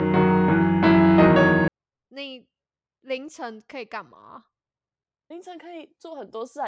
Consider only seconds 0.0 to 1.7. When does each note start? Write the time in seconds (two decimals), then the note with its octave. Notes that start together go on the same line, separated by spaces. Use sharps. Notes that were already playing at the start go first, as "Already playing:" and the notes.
Already playing: F#2 D#3 F#3
0.14 F#2 D#3 F#3 F#4
0.48 F#2 E3
0.83 F#2 E3 E4
1.18 E2 D#3 F#3 D#5
1.36 C#5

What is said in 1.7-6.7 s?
你凌晨可以干嘛？凌晨可以做很多事啊。